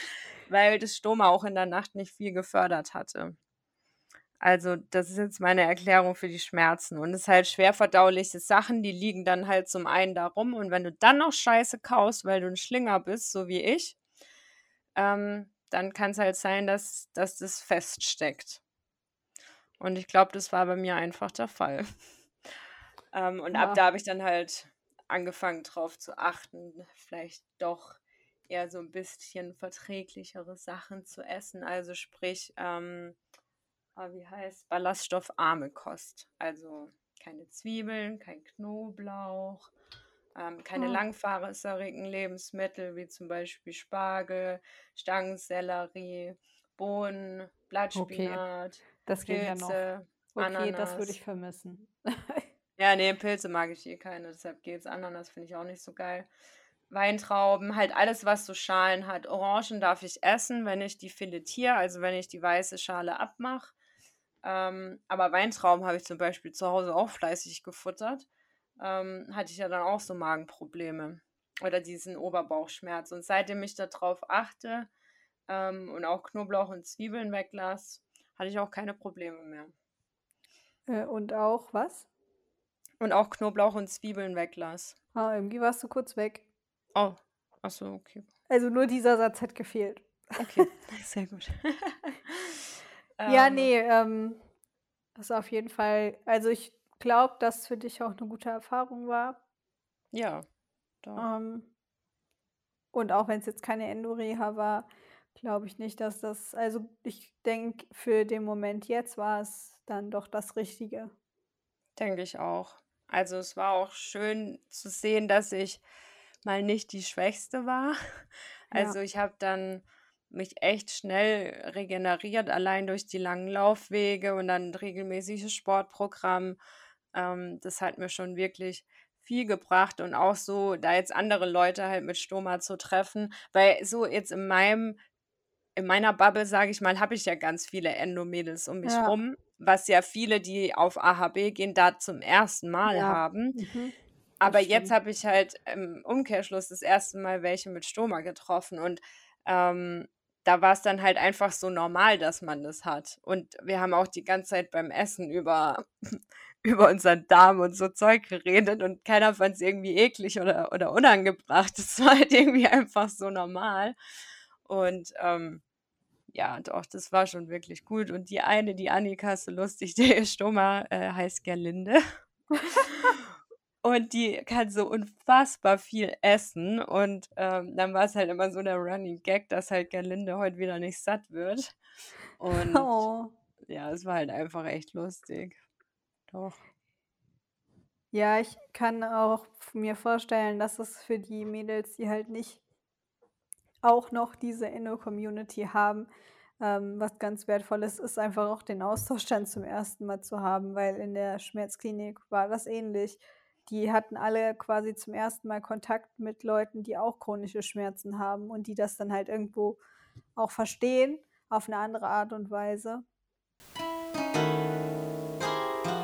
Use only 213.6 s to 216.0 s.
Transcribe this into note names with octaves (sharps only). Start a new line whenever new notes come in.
E4 B5
C#4 D#4
D#3 A3 E4 F#4 A4 B4
E4 G4 G#4 A#4 C5
F3 F#4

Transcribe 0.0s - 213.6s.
weil das Stoma auch in der Nacht nicht viel gefördert hatte. Also, das ist jetzt meine Erklärung für die Schmerzen. Und es ist halt schwer verdauliche Sachen, die liegen dann halt zum einen darum. Und wenn du dann noch Scheiße kaust, weil du ein Schlinger bist, so wie ich, ähm, dann kann es halt sein, dass, dass das feststeckt. Und ich glaube, das war bei mir einfach der Fall. ähm, und ja. ab da habe ich dann halt angefangen drauf zu achten, vielleicht doch eher so ein bisschen verträglichere Sachen zu essen. Also sprich, ähm, wie heißt ballaststoffarme Kost. Also keine Zwiebeln, kein Knoblauch, ähm, keine oh. langfaserischen Lebensmittel wie zum Beispiel Spargel, Stangensellerie, Bohnen, Blattspinat. Okay. Das geht ja noch. Okay, Ananas. das würde ich vermissen. ja, nee, Pilze mag ich eh keine, deshalb geht's. Ananas finde ich auch nicht so geil. Weintrauben, halt alles, was so Schalen hat. Orangen darf ich essen, wenn ich die filetiere, also wenn ich die weiße Schale abmache. Ähm, aber Weintrauben habe ich zum Beispiel zu Hause auch fleißig gefuttert. Ähm, hatte ich ja dann auch so Magenprobleme oder diesen Oberbauchschmerz. Und seitdem ich darauf achte ähm, und auch Knoblauch und Zwiebeln weglasse, hatte ich auch keine Probleme mehr. Äh, und auch was? Und auch Knoblauch und Zwiebeln weglass. Ah, irgendwie warst du kurz weg. Oh, achso, okay. Also nur dieser Satz hat gefehlt. Okay, sehr gut. ja, ähm. nee, ähm, das ist auf jeden Fall, also ich glaube, dass für dich auch eine gute Erfahrung war. Ja. Ähm, und auch wenn es jetzt keine Endoreha war, Glaube ich nicht, dass das also, ich denke, für den Moment jetzt war es dann doch das Richtige. Denke ich auch. Also, es war auch schön zu sehen, dass ich mal nicht die Schwächste war. Also, Ja. ich habe dann mich echt schnell regeneriert, allein durch die langen Laufwege und dann regelmäßiges Sportprogramm. Ähm, das hat mir schon wirklich viel gebracht und auch so, da jetzt andere Leute halt mit Stoma zu treffen, weil so jetzt in meinem in meiner Bubble, sage ich mal, habe ich ja ganz viele Endomädels um mich ja. rum, was ja viele, die auf AHB gehen, da zum ersten Mal ja. haben. Mhm. Aber jetzt habe ich halt im Umkehrschluss das erste Mal welche mit Stoma getroffen und ähm, da war es dann halt einfach so normal, dass man das hat. Und wir haben auch die ganze Zeit beim Essen über, über unseren Darm und so Zeug geredet und keiner fand es irgendwie eklig oder, oder unangebracht. Das war halt irgendwie einfach so normal. Und ähm, ja, doch, das war schon wirklich gut. Und die eine, die Annika, ist so lustig, der Stoma äh, heißt Gerlinde. Und die kann so unfassbar viel essen. Und ähm, dann war es halt immer so der Running Gag, dass halt Gerlinde heute wieder nicht satt wird. Und Oh. ja, es war halt einfach echt lustig. Doch. Ja, ich kann auch mir vorstellen, dass es für die Mädels, die halt nicht auch noch diese Inno-Community haben, ähm, was ganz Wertvolles ist, einfach auch den Austausch dann zum ersten Mal zu haben, weil in der Schmerzklinik war das ähnlich. Die hatten alle quasi zum ersten Mal Kontakt mit Leuten, die auch chronische Schmerzen haben und die das dann halt irgendwo auch verstehen auf eine andere Art und Weise.